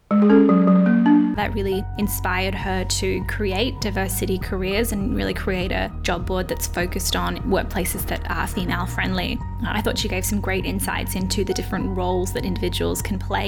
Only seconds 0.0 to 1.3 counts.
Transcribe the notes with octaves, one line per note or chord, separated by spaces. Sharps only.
G#3
G#4
C#4 A4
F#3
F#3
A#3
D4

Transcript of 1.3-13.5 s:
that really inspired her to create diversity careers and really create a job board that's focused on workplaces that are female friendly. I thought she gave some great insights into the different roles that individuals can play,